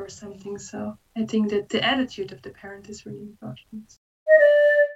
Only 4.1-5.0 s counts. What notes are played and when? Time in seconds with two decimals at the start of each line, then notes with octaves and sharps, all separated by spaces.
4.28 D#5
4.39 D5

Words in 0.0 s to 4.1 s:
or something. So I think that the attitude of the parent is really important.